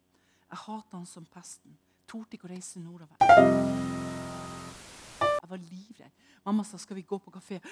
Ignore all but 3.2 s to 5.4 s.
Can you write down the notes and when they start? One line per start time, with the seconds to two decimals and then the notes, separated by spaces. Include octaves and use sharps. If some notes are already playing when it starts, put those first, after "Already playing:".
3.21 G5
3.29 F5
3.37 F2 C3 G3 D#5
5.21 D5